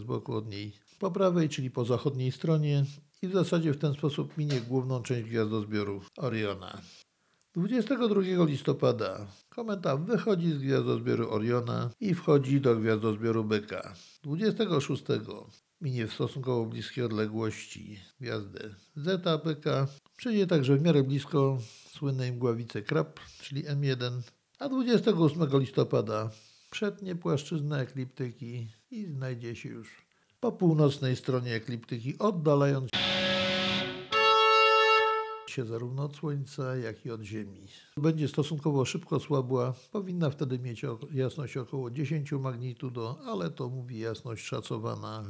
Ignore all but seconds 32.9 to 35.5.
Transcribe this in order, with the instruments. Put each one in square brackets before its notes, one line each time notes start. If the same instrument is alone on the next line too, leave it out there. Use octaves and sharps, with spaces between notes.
[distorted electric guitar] C2 F#3
[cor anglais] A4 [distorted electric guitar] C#5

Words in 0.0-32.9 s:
boku od niej po prawej, czyli po zachodniej stronie i w zasadzie w ten sposób minie główną część gwiazdozbioru Oriona. 22 listopada kometa wychodzi z gwiazdozbioru Oriona i wchodzi do gwiazdozbioru Byka. 26 minie w stosunkowo bliskiej odległości gwiazdę Zeta Byka. Przyjdzie także w miarę blisko słynnej mgławicy Krab, czyli M1. A 28 listopada przetnie płaszczyznę ekliptyki i znajdzie się już po północnej stronie ekliptyki, oddalając